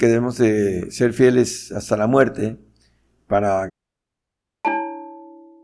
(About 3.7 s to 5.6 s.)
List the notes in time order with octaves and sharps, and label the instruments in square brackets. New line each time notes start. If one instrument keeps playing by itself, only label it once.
[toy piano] D4 E4 C#5 A5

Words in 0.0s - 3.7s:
que debemos de ser fieles hasta la muerte para